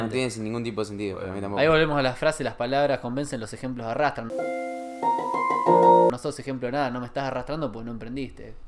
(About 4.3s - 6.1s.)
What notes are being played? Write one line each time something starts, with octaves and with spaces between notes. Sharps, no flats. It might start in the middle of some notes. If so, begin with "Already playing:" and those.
Already playing: C4 E4
F5
A#5
B5
C6
B5
F3 A#3 D4 A#5
A#5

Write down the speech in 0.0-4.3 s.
no tiene sin ningún tipo de sentido. para mí tampoco. Ahí volvemos a la frase, las palabras convencen, los ejemplos arrastran.